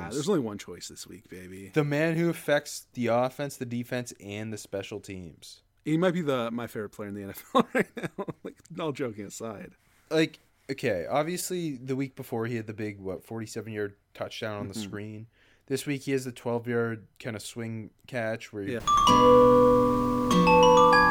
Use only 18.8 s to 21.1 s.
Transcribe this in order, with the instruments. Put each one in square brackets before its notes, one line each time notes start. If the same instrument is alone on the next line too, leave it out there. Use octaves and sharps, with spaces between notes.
[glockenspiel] D6
C#6
[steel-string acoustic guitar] B2 G#3 B3 D4 [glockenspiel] B5
[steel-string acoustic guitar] F3 B3 D4 [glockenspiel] C#6
[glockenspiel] A5
B5
D6
G#5 G#6